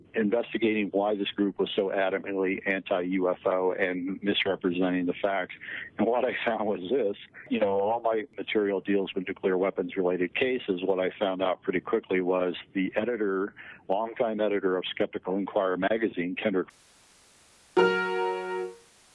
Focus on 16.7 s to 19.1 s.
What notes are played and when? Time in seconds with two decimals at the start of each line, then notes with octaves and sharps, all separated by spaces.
17.77 F#3 A#4 F6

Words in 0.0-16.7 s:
investigating why this group was so adamantly anti-UFO and misrepresenting the facts. And what I found was this, you know, all my material deals with nuclear weapons related cases. What I found out pretty quickly was the editor, longtime editor of Skeptical Inquirer magazine, Kendrick